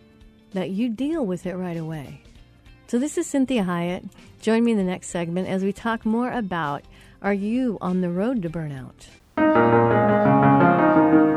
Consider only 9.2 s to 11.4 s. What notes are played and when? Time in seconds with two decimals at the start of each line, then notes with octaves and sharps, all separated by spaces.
9.37 D#4
9.55 A#2
9.72 A#2
9.91 G#3
10.08 G#3
10.25 C#3
10.42 C#3
10.60 F3
10.78 D#4
10.96 D#3
11.12 D#3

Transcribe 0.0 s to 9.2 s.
that you deal with it right away. So, this is Cinthia Hiett. Join me in the next segment as we talk more about are you on the road to burnout?